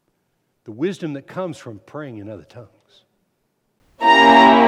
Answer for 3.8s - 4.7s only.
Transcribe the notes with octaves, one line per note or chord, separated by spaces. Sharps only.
A#3 C#4 E4 G4 A#5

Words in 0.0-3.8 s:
The wisdom that comes from praying in other tongues,